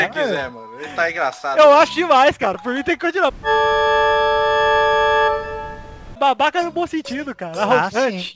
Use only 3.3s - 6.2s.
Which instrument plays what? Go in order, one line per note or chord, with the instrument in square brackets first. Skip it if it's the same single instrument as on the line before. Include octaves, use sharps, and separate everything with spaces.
[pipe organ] A4 D5 A5 G#6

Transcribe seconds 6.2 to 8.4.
Babaca no bom sentido, cara. Ah, Arrogante.